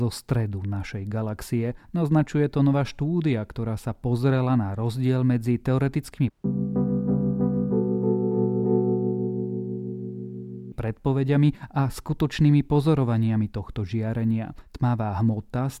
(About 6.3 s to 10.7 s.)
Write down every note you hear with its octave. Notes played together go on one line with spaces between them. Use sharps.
D2 C#3 G3 B3
D2 C#3 G3 B3
D2 C#3 G3 B3
D2 C#3 G3 B3
B2 G3 B3 F#4 A4
B2 G3 B3 F#4 A4
B2 G3 B3 F#4 A4
B2 G3 B3 F#4 A4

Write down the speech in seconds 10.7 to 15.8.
predpovediami a skutočnými pozorovaniami tohto žiarenia. Tmavá hmota z